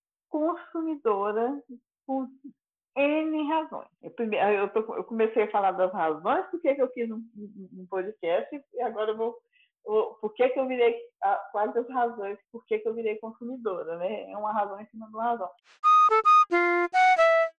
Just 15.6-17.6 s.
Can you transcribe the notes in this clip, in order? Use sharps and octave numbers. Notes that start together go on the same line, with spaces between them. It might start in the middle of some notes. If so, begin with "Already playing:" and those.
D#6
A4
D#6
F4
F#5
E5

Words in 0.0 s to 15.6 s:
consumidora N razões. Eu, tô, eu, comecei a falar das razões por que eu quis um, um, podcast e agora eu vou. por que, que eu virei. Quais as razões por que, que eu virei consumidora, né? É uma razão em cima de uma razão.